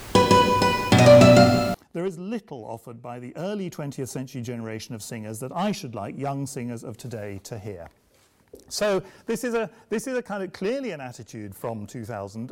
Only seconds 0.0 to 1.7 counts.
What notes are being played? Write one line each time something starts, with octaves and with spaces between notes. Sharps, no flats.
B4
B4
B4
B2
D#5
D5
E5
F5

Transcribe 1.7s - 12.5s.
there is little offered by the early 20th century generation of singers that I should like young singers of today to hear. So this is a this is a kind of clearly an attitude from 2000.